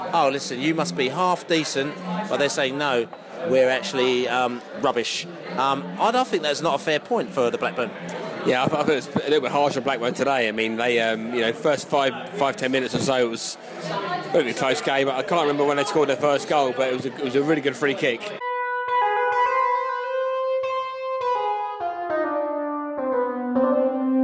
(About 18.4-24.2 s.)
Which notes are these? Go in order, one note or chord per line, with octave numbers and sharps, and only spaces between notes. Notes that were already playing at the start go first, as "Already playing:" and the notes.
Already playing: B4
B4
G#4
B4
B4
C5
B4
C5
B4
C5
C5
B4
G#4
F4
D#4
D4
C4
B3
C4
D4
C4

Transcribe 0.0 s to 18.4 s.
oh, listen, you must be half decent, but they're saying no. We're actually um, rubbish. Um, I don't think that's not a fair point for the Blackburn. Yeah, I, thought, it was a little bit harsh on Blackburn today. I mean, they, um, you know, first five, five, ten minutes or so, it was a really close game. I can't remember when they scored their first goal, but it was a, it was a really good free kick.